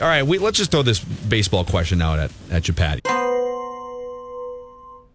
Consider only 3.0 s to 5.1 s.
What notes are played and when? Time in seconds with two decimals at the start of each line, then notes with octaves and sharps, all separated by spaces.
3.05 B3 B4 C5 A#5 C6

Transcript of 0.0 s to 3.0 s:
All right, we, let's just throw this baseball question out at, at you, Pat.